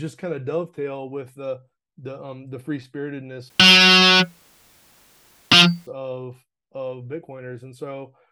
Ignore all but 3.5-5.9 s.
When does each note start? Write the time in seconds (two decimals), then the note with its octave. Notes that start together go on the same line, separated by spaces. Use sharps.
3.60 F#3
5.53 F3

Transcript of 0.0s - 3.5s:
just kind of dovetail with the the um, the free spiritedness